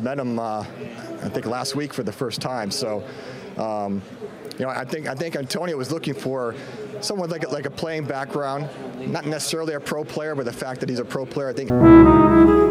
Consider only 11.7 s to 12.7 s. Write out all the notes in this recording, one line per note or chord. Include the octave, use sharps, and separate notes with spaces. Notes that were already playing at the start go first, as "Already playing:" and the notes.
Already playing: B2
C#2 E4
F#3
D#4
C#2
F#3 E4
G#4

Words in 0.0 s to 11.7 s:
met him. Uh, I think last week for the first time. So, um, you know, I think I think Antonio was looking for someone like a, like a playing background, not necessarily a pro player, but the fact that he's a pro player I think